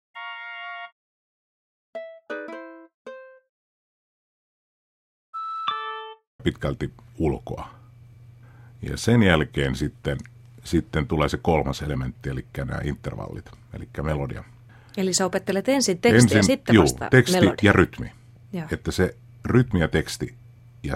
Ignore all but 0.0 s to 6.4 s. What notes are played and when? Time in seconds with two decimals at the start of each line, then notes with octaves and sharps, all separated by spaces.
0.15 F5 A#5 C#6
1.95 E5
2.30 D#4 G#4 B4 D5
2.48 E4 C5
3.06 C5
5.34 E6
5.68 A4 D6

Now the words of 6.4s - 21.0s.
pitkälti ulkoa. Ja sen jälkeen sitten sitten tulee se kolmas elementti, eli nämä intervallit, eli melodia. Eli sä opettelet ensin tekstiä ensin, ja sitten juu, vasta teksti melodia. ja rytmi. Joo. Että se rytmi ja teksti ja